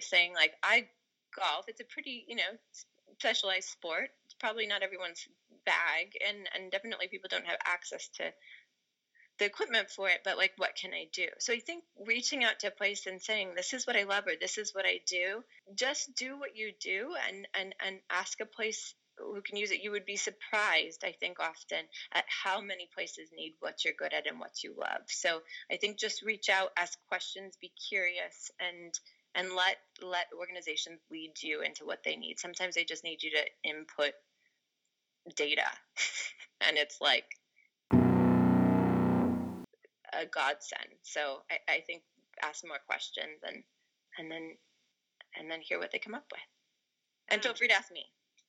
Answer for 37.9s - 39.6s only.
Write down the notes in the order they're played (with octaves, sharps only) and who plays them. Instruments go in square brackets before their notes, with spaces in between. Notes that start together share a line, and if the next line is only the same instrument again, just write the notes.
[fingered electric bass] F#2 B2